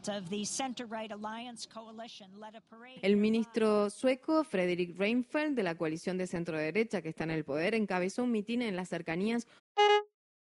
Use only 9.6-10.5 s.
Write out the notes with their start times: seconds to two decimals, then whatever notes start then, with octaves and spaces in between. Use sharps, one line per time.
9.78 G#4
9.88 G#4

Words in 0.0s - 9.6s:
El ministro sueco Fredrik Reinfeldt de la coalición de centro derecha que está en el poder encabezó un mitin en las cercanías